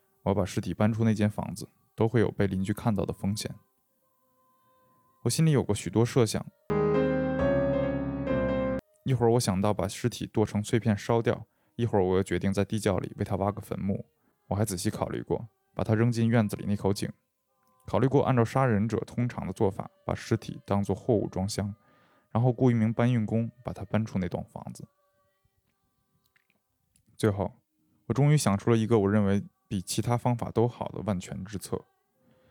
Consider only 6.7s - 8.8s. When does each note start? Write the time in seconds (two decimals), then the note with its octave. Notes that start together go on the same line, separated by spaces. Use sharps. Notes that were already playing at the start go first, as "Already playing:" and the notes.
Already playing: D#2 D#3 G3 G#3 G#4
6.94 C4 C5
7.39 C#2 C3 F3 C#4 C#5
7.73 C5
7.83 C#4 C#5
8.27 C2 A#2 G3 C4 C5
8.48 C4 C5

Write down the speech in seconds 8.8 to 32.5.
一会儿我想到把尸体剁成碎片烧掉，一会儿我又决定在地窖里为他挖个坟墓。我还仔细考虑过把他扔进院子里那口井，考虑过按照杀人者通常的做法，把尸体当作货物装箱。然后雇一名搬运工把它搬出那栋房子。最后，我终于想出了一个我认为比其他方法都好的万全之策。